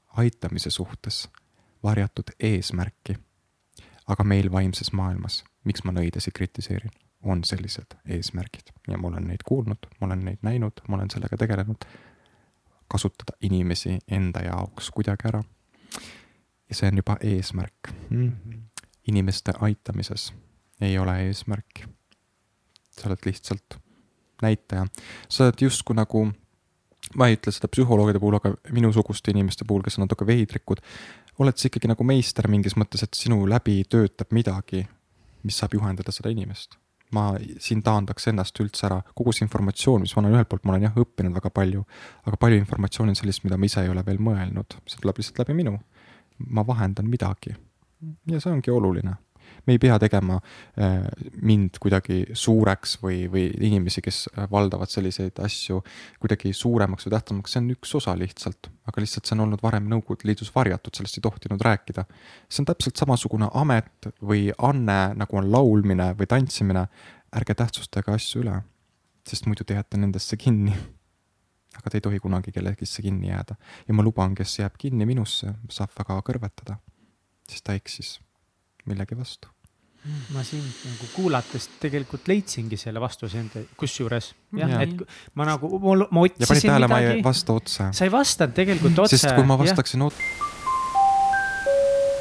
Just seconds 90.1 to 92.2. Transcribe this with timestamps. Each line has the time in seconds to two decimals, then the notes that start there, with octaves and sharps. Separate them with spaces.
90.20 C7
90.41 D6
90.66 C6
90.95 G5
91.33 G6
91.66 C#5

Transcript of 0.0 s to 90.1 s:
aitamise suhtes varjatud eesmärki. aga meil vaimses maailmas, miks ma nõidasid kritiseerin, on sellised eesmärgid ja ma olen neid kuulnud, ma olen neid näinud, ma olen sellega tegelenud. kasutada inimesi enda jaoks kuidagi ära. ja see on juba eesmärk mm. -hmm. inimeste aitamises ei ole eesmärki. sa oled lihtsalt näitaja, sa oled justkui nagu ma ei ütle seda psühholoogide puhul, aga minusuguste inimeste puhul, kes on natuke veidrikud, oled sa ikkagi nagu meister mingis mõttes, et sinu läbi töötab midagi, mis saab juhendada seda inimest. ma siin taandaks ennast üldse ära, kogu see informatsioon, mis ma olen ühelt poolt, ma olen jah õppinud väga palju, aga palju informatsiooni on sellist, mida ma ise ei ole veel mõelnud, see tuleb lihtsalt läbi minu. ma vahendan midagi ja see ongi oluline me ei pea tegema äh, mind kuidagi suureks või, või inimesi, kes valdavad selliseid asju kuidagi suuremaks või tähtsamaks, see on üks osa lihtsalt. aga lihtsalt see on olnud varem Nõukogude Liidus varjatud, sellest ei tohtinud rääkida. see on täpselt samasugune amet või anne, nagu on laulmine või tantsimine. ärge tähtsustage asju üle, sest muidu te jääte nendesse kinni aga te ei tohi kunagi kellegisse kinni jääda ja ma luban, kes jääb kinni minusse, saab väga kõrvetada, sest ta eksis millegi vastu. ma sind nagu kuulates tegelikult leidsingi selle vastuse enda, kusjuures jah ja., et ma nagu, ma otsisin ja panid tähele, ma ei vasta otse. sa ei vastanud tegelikult otse. sest kui ma vastaksin ja.